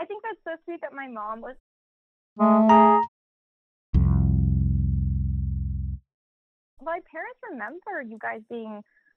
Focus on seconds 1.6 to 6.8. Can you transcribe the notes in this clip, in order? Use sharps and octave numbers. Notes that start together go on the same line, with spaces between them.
G#3 A3
G#4 A#5
C2 F2